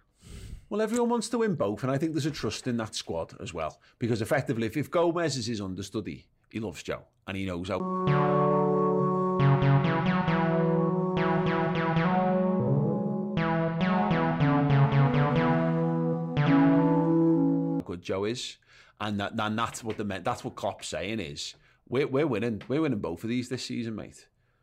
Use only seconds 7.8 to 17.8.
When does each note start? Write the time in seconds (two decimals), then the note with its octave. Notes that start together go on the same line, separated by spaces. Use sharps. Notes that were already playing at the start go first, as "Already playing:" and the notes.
Already playing: F#3
8.07 D3
9.39 C#3
9.62 C#3
9.84 E3
10.06 F#3
10.28 E3 F#3
11.17 E3
11.46 E3
11.75 E3
11.96 E3
12.05 F#3 G#3
12.60 B2
12.67 C#3
12.76 D3
12.84 E3
12.93 F#3
13.37 E3
13.81 F#3 G#3
14.10 E3 B3
14.40 D3 C#4
14.69 C#3 A3
14.92 C#3
14.99 B3
15.14 D3
15.29 B3
15.35 E3
16.37 D3
16.46 E3 C#4
16.75 D4
17.04 E4
17.35 C#4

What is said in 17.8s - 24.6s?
good Joe is, and that and that's what the that's what Klopp's saying is we're we're winning, we're winning both of these this season, mate.